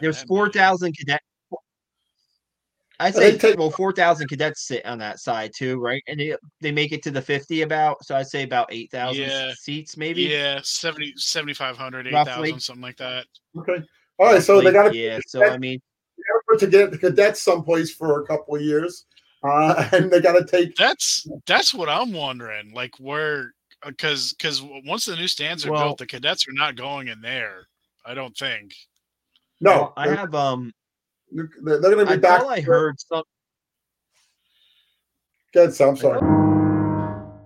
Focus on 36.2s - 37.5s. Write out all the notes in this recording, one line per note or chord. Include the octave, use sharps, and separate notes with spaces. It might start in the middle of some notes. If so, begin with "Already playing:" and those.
G1 D#2 G#2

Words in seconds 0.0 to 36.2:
There's four thousand cadets. I say take, well, four thousand cadets sit on that side too, right? And they, they make it to the fifty about. So I'd say about eight thousand yeah. seats, maybe. Yeah, 70, 7,500, 8,000, something like that. Okay. All right. So they got to. Yeah. So I mean, to get the cadets someplace for a couple of years, uh, and they got to take. That's that's what I'm wondering. Like where, because uh, because once the new stands are well, built, the cadets are not going in there. I don't think. No, well, I have um. They're, they're going to be I back. I heard some. Good, so I'm sorry.